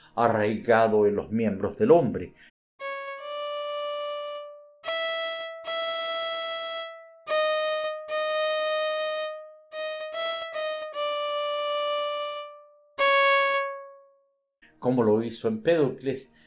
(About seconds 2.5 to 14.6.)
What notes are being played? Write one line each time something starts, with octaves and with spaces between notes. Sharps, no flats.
C#5
D5
E5
E5
D#5
D#5
D#5
E5
D#5
D5
C#5